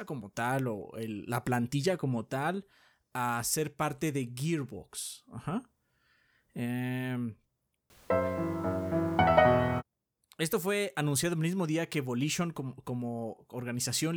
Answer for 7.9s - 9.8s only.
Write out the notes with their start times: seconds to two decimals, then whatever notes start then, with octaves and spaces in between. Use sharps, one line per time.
8.10 F#2 C5 E5
8.38 E3
8.64 F#2
8.92 E3
9.19 E2 F#5
9.27 E5
9.37 D#5 F#5
9.45 B2